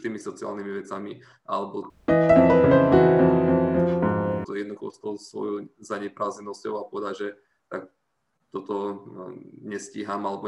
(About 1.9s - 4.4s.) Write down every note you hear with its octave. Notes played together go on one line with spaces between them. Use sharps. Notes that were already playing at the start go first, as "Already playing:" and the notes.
E3 D#5
E5
F2
B4
C#3
C5
E3 F#4
F2
F2
F3
G#2